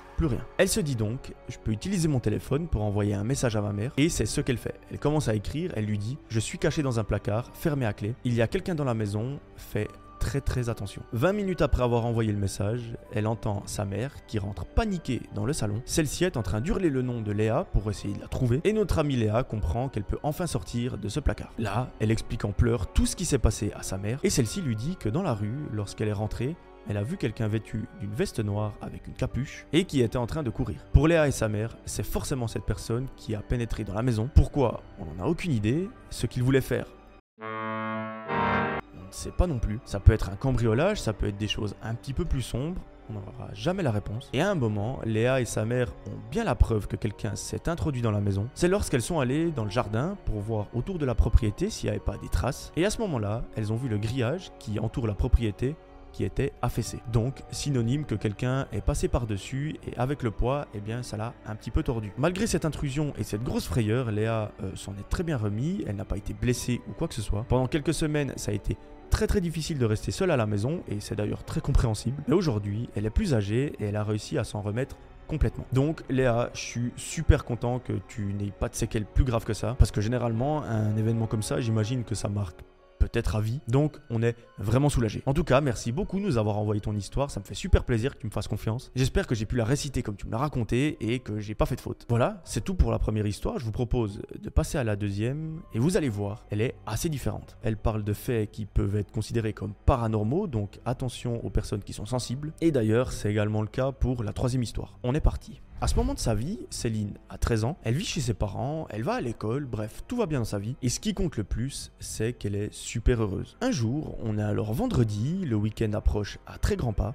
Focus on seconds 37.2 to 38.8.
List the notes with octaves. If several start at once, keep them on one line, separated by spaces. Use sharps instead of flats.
A2
D2 G#2 G3 A#3 C5